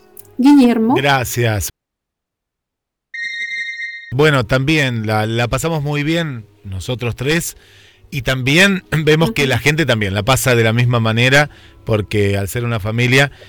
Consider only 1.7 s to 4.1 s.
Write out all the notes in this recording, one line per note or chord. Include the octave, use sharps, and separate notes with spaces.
A#6 C7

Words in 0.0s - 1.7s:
Guillermo. Gracias.